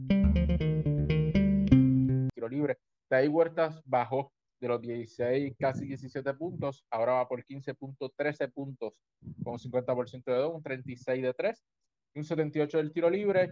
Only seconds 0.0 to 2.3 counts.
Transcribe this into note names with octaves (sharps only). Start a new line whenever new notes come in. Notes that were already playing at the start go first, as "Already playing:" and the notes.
Already playing: C3
G3
D2
F3
F3
D2 D#3
D3
D2
D#3
D2 G3
C3 C4
C3